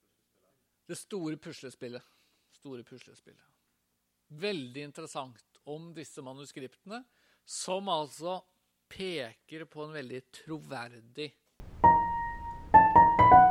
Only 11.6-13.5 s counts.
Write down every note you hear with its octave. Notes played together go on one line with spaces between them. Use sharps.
A#5
A5
A#5
B5
F#5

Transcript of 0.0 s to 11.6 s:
Det store puslespillet. Store puslespillet. Veldig interessant om disse manuskriptene, som altså peker på en veldig troverdig